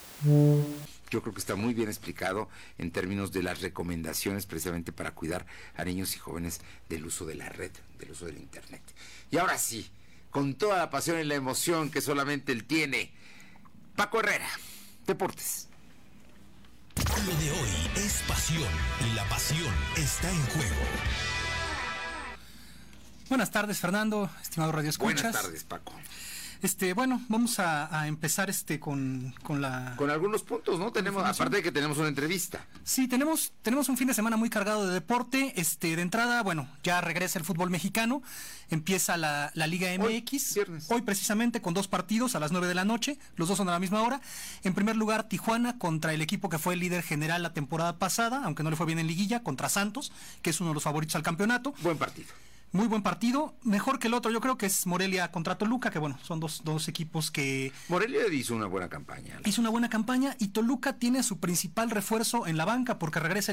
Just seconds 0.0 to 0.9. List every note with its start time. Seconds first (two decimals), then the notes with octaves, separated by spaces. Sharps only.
0.21 D3